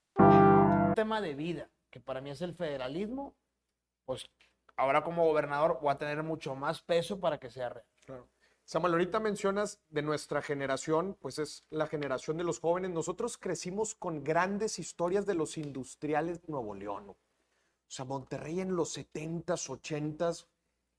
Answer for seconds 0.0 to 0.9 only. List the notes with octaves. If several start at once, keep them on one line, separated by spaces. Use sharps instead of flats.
G1 G2 E3 G4